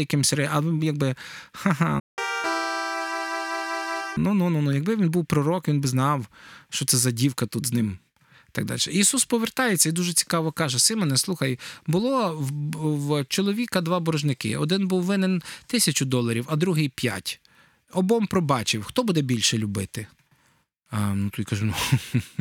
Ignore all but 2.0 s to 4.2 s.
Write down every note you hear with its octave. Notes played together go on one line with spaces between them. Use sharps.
G4 A#4
E4 G4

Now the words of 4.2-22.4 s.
ну ну ну ну, якби він був пророк, він би знав, що це за дівка тут з ним. Так далі. Ісус повертається і дуже цікаво каже: Симоне, слухай, було в, в чоловіка два боржники. Один був винен тисячу доларів, а другий п'ять. Обом пробачив. Хто буде більше любити? А, Ну той каже, ну